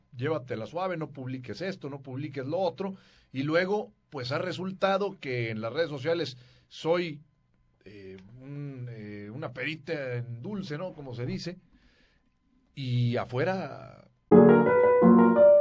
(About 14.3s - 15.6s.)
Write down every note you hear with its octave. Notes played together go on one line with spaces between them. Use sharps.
D3 F#3 A#3 D4 G#4
A#4
B4
B4
F#3 A#3 F4
A#4
D5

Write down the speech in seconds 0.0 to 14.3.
Llévatela suave, no publiques esto, no publiques lo otro y luego pues ha resultado que en las redes sociales soy eh, un, eh, una perita en dulce, ¿no? Como se dice. Y afuera